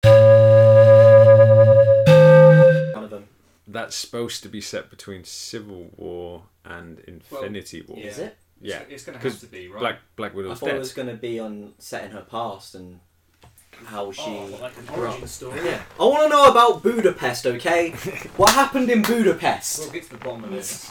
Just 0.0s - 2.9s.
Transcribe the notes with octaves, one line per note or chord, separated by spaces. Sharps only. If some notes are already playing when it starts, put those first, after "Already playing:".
A2 C#5
D#3 C5